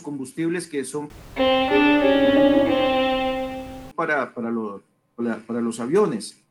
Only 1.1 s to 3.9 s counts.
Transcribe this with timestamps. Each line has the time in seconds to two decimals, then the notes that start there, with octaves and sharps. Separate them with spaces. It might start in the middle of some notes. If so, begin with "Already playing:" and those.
1.37 C4
1.70 D4 G#4
2.02 C#4 G4
2.14 D4
2.25 C4
2.36 D4
2.53 E4
2.61 D4
2.68 C4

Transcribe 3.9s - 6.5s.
para, para, para los aviones.